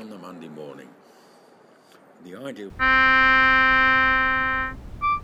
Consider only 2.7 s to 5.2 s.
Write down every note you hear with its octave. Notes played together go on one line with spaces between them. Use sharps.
C4
D6